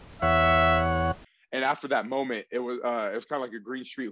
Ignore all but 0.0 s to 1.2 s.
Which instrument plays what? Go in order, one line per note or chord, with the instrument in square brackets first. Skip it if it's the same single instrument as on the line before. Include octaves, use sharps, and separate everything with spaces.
[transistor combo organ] E2 C#5 F#5 [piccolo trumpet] E5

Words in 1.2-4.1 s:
And after that moment, it was uh, it was kind of like a Green Street